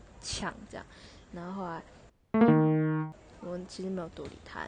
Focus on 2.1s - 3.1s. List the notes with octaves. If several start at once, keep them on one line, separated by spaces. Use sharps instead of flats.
A3
A#3
D#3